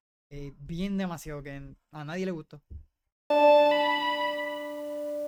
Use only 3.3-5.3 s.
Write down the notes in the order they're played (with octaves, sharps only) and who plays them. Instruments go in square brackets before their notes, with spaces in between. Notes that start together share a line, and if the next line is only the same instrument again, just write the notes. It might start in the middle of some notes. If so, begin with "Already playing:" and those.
Already playing: [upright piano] D4 [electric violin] A5
[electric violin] B5